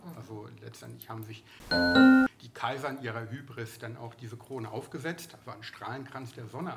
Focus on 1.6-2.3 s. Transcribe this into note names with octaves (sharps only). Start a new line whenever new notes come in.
F2 F#6
C4 F6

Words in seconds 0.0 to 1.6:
Mhm. Also letztendlich haben sich